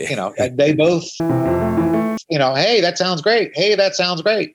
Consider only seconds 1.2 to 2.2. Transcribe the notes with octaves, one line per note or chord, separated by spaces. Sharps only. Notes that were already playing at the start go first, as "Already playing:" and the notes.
Already playing: E3
C3
F2
A3
E3
A3